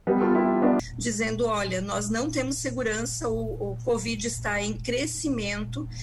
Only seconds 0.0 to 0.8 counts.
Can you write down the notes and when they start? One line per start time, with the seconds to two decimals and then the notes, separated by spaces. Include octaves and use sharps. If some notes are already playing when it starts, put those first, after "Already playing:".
0.07 G3 B3
0.20 F4 A4
0.35 E4 G4
0.62 B3 D4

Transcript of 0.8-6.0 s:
dizendo: olha, nós não temos segurança, o, o Covid está em crescimento